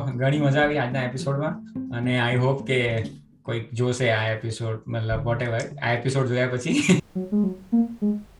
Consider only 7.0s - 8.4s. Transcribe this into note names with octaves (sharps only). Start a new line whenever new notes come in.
F#3
G#3
F#3
A#3
G#3